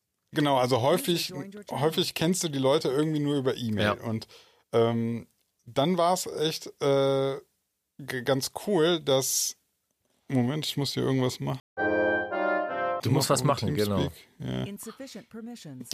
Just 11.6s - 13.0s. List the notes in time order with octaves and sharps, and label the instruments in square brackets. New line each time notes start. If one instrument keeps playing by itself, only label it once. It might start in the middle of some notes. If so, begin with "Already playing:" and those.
[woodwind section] F2 G#2 G5
F#3 G3 D#4 F4
G2 C3 F3 C4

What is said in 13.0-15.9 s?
Du musst was machen, genau. Teamspeak. Ja. Insufficient permissions.